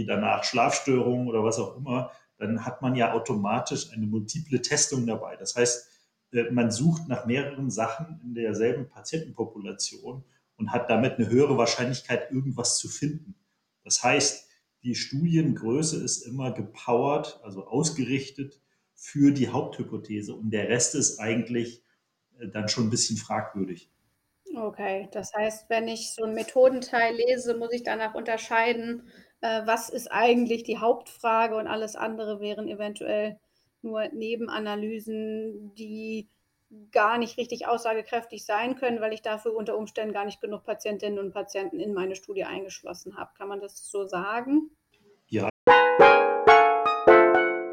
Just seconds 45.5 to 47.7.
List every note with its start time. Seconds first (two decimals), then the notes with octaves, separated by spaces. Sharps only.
45.67 B4 G#5 A#5 C6
45.99 G#4 A#4 C#5 G5 G#5 C6
46.47 A4 F5 F#5 G#5 C#6
46.86 D#6
47.07 F4 A4 C5 E5 F#5
47.35 F#5